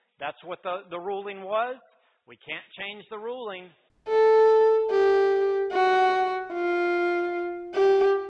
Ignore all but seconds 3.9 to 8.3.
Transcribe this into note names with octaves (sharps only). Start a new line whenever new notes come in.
A4
G4
F#4
F4
G4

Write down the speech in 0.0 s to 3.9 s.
That's what the, the ruling was. We can't change the ruling.